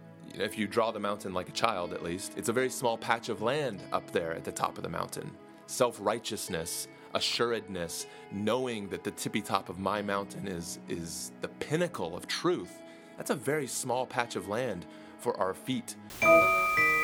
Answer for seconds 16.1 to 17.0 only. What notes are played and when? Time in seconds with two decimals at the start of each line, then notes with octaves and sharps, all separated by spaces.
16.22 D#2 E3 E4 D#6 D7
16.41 F#3
16.77 D#3 B6 D7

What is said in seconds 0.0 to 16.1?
if you draw the mountain like a child at least, it's a very small patch of land up there at the top of the mountain. Self righteousness, assuredness, knowing that the tippy top of my mountain is, is the pinnacle of truth. That's a very small patch of land for our feet